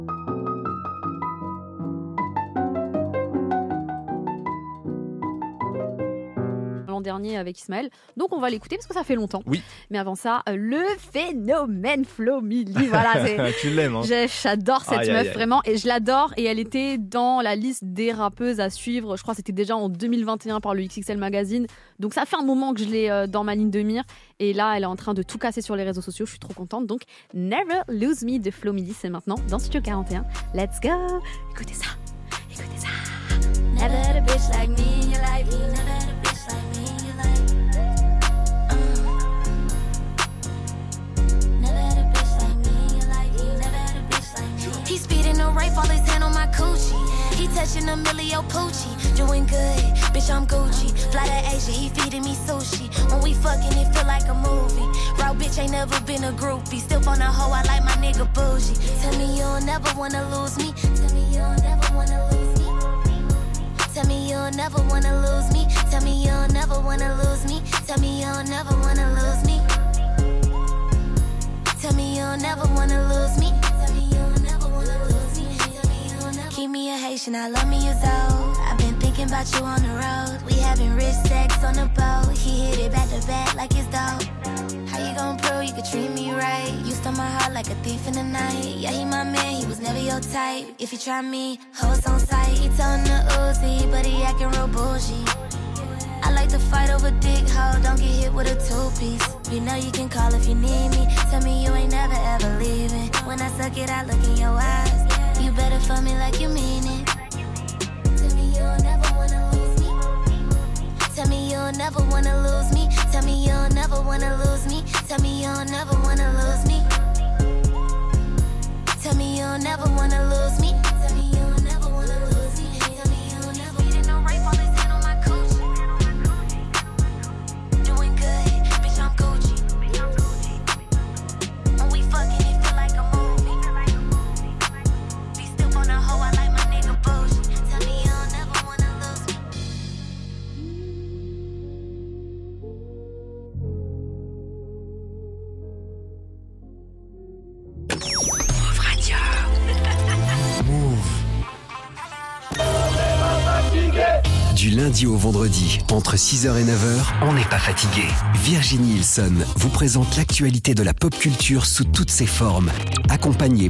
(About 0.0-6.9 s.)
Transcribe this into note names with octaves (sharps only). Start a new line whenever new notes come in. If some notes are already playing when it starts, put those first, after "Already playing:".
Already playing: E2
D#6
B2 F#3 A3 C4 D#6
D#6
F#1 E6
D#6
F#2 E3 D#6
B5
F#1
F#2 E3
G1 B5
A5
F#2 F#3 C4 F#5
E5
G1 D#5
C5
F#2 F#3 C4
F#5
D#2 F#5
F#5
D#3 F#3 B3 G5
A5
D#2 B5
D#3 F#3 B3
B1 B5
A5
B2 G3 B5
C5
D#5
B1 C5
B2 G3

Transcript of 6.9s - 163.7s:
l'an dernier avec Ismaël. Donc, on va l'écouter parce que ça fait longtemps. Oui. Mais avant ça, le phénomène Flo Milli. Voilà, Tu l'aimes, hein J'adore cette Aïe, meuf, aïe, aïe. vraiment. Et je l'adore. Et elle était dans la liste des rappeuses à suivre. Je crois que c'était déjà en 2021 par le XXL Magazine. Donc, ça fait un moment que je l'ai dans ma ligne de mire. Et là, elle est en train de tout casser sur les réseaux sociaux. Je suis trop contente. Donc, Never Lose Me de Flo Milli, c'est maintenant dans Studio 41. Let's go Écoutez ça Écoutez ça Never had a bitch like me in your life. You never had a bitch like me in your life. Uh. Never had a bitch like me in your life. You never had a bitch like me. He speeding the rape, all his hand on my coochie. He touching a millio poochie. Doing good, bitch, I'm Gucci. Fly to Asia, he feeding me sushi. When we fucking, it feel like a movie. Raw bitch ain't never been a groupie. Still on a hoe, I like my nigga bougie. Tell me you'll never wanna lose me. Tell me you'll never wanna lose me. Tell me you'll never wanna lose me. Tell me you'll never wanna lose me. Tell me you'll never wanna lose me. Tell me you'll never wanna lose me. Keep me a Haitian, I love me as old. I've been thinking about you on the road. We having rich sex on the boat. He hit it back to back like it's dope. How you gon' prove you could treat me right? You stole my heart like a thief in the night. Yeah, he my man, he was never your type. If you try me, hoes on sight. He told the Uzi, but he acting real bougie. I like to fight over dick hoe, don't get hit with a two piece. You know you can call if you need me. Tell me you ain't never ever leaving. When I suck it, I look in your eyes. You better fuck me like you mean it. Tell me you'll never wanna lose me. Tell me you'll never wanna lose me. Tell me you'll never wanna lose me. Tell me you'll never wanna lose me. Tell me you'll never wanna lose me. Lundi au vendredi, entre 6h et 9h, on n'est pas fatigué. Virginie Hilson vous présente l'actualité de la pop culture sous toutes ses formes. Accompagnée